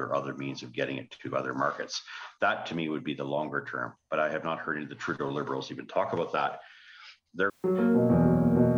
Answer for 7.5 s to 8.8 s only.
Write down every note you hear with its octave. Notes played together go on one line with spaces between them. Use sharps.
F#3
A#3
B2
E2
F#3
A#3
B2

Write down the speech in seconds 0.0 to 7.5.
or other means of getting it to other markets. That to me would be the longer term. But I have not heard any of the Trudeau Liberals even talk about that. They're